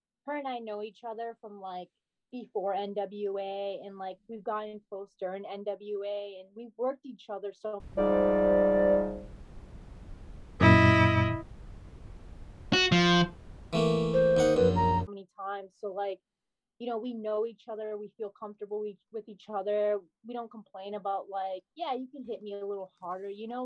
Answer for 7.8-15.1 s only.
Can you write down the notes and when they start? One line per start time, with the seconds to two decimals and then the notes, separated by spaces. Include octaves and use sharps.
7.97 G#2 F3 G3 D5
10.61 F#2 A#2 E4 D#5
12.73 F#4
12.92 F3
13.73 E3 A3 A#3
14.14 C5
14.37 D#2 D#4 F#5
14.56 A#1 F#2 B4
14.76 A#5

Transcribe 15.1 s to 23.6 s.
many times. So like, you know, we know each other, we feel comfortable with each other. We don't complain about like, yeah, you can hit me a little harder, you know,